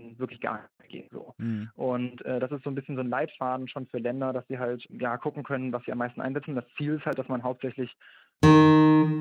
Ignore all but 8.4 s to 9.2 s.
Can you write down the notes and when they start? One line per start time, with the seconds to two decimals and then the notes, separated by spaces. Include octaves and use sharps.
8.43 D#3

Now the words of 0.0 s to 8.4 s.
wirklich gar nicht geht. So. Mhm. Und äh, das ist so ein bisschen so ein Leitfaden schon für Länder, dass sie halt ja gucken können, was sie am meisten einsetzen. Das Ziel ist halt, dass man hauptsächlich